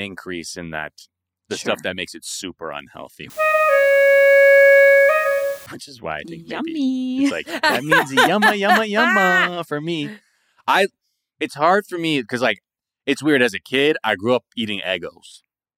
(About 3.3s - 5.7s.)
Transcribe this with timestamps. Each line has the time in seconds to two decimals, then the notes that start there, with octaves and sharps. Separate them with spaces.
3.38 D#5
3.54 D#5
3.69 C#5
5.09 D#5
5.25 C#5
5.40 C#5